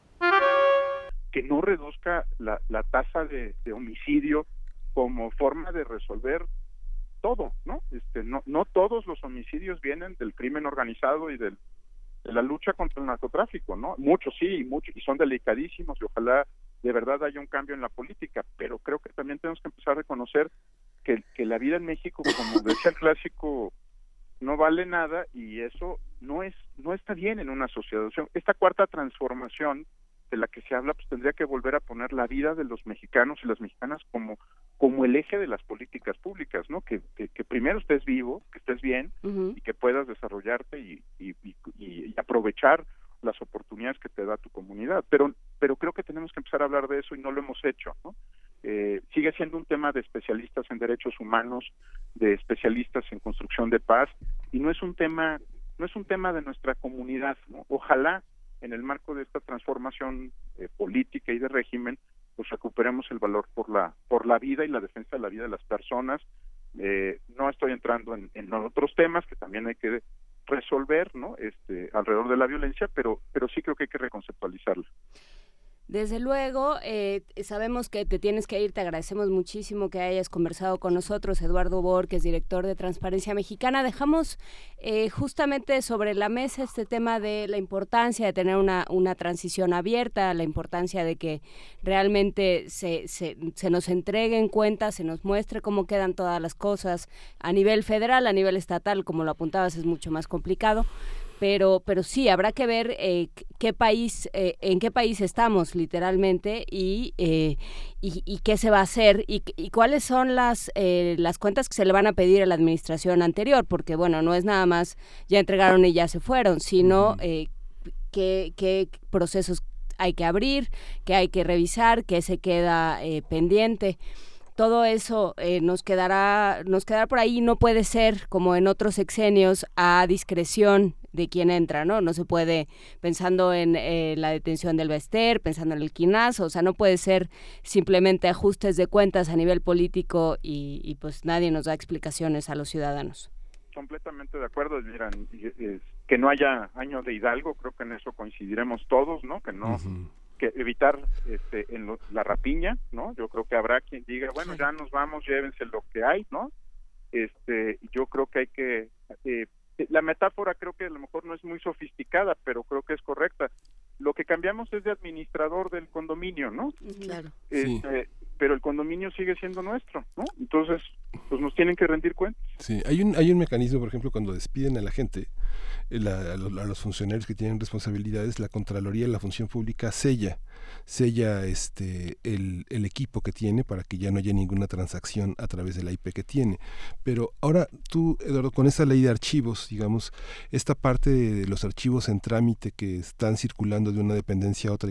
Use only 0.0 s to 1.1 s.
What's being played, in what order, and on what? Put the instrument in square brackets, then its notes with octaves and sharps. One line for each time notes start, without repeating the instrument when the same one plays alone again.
[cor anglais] F4
G4
C#5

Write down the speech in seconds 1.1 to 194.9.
que no reduzca la, la tasa de, de homicidio como forma de resolver todo, ¿no? Este, no, no todos los homicidios vienen del crimen organizado y del de la lucha contra el narcotráfico, ¿no? Muchos sí, muchos, y son delicadísimos y ojalá de verdad haya un cambio en la política, pero creo que también tenemos que empezar a reconocer que, que la vida en México, como decía el clásico, no vale nada y eso no es no está bien en una sociedad. esta cuarta transformación de la que se habla, pues tendría que volver a poner la vida de los mexicanos y las mexicanas como, como el eje de las políticas públicas, ¿no? Que, que, primero estés vivo, que estés bien y que puedas desarrollarte y, y, y, aprovechar las oportunidades que te da tu comunidad. Pero, pero creo que tenemos que empezar a hablar de eso y no lo hemos hecho, ¿no? Eh, sigue siendo un tema de especialistas en derechos humanos, de especialistas en construcción de paz y no es un tema no es un tema de nuestra comunidad, ¿no? Ojalá en el marco de esta transformación eh, política y de régimen, pues recuperemos el valor por la por la vida y la defensa de la vida de las personas. Eh, no estoy entrando en, en, otros temas que también hay que resolver, ¿no? Este alrededor de la violencia, pero pero sí creo que hay que reconceptualizarla. Desde luego, eh, sabemos que te tienes que ir, te agradecemos muchísimo que hayas conversado con nosotros, Eduardo Borges, director de Transparencia Mexicana. Dejamos eh, justamente sobre la mesa este tema de la importancia de tener una, una transición abierta, la importancia de que realmente se, se, se nos entreguen cuentas, se nos muestre cómo quedan todas las cosas a nivel federal, a nivel estatal, como lo apuntabas, es mucho más complicado pero pero sí habrá que ver eh, qué país eh, en qué país estamos literalmente y, eh, y, qué se va a hacer y, cuáles son las las cuentas que se le van a pedir a la administración anterior porque bueno no es nada más ya entregaron y ya se fueron sino qué, qué procesos hay que abrir qué hay que revisar qué se queda pendiente todo eso eh, nos quedará nos quedará por ahí no puede ser como en otros sexenios a discreción de quien entra no no se puede pensando en eh, la detención del Bester pensando en el quinazo o sea no puede ser simplemente ajustes de cuentas a nivel político y, y pues nadie nos da explicaciones a los ciudadanos. Completamente de acuerdo miran que no haya año de Hidalgo creo que en eso coincidiremos todos no que no que evitar este, en la rapiña, ¿no? Yo creo que habrá quien diga, bueno, ya nos vamos, llévense lo que hay, ¿no? Este, yo creo que hay que eh, la metáfora creo que a lo mejor no es muy sofisticada, pero creo que es correcta. Lo que cambiamos es de administrador del condominio, ¿no? Claro. Este, pero el condominio sigue siendo nuestro, ¿no? Entonces, pues nos tienen que rendir cuentas. Sí, hay un, hay un mecanismo, por ejemplo, cuando despiden a la gente, a, los, funcionarios que tienen responsabilidades, la Contraloría de la Función Pública sella, sella este, el, el, equipo que tiene para que ya no haya ninguna transacción a través de la IP que tiene. Pero ahora tú, Eduardo, con esa ley de archivos, digamos, esta parte de los archivos en trámite que están circulando de una dependencia a otra